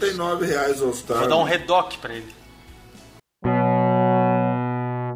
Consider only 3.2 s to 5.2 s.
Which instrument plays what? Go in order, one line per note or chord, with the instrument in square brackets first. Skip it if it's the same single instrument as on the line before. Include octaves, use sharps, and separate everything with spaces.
[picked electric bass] B2 [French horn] F#3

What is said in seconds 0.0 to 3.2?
89 reais All Star. Vou dar um redoc pra ele.